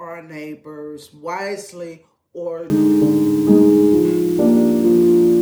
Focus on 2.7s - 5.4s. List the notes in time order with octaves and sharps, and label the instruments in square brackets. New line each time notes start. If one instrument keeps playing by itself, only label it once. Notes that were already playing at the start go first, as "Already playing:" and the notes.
Already playing: [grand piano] D3 G#3 D#4 G#4
D3
G#3 D#4 G#4
F3
A#3 D4 G4
F3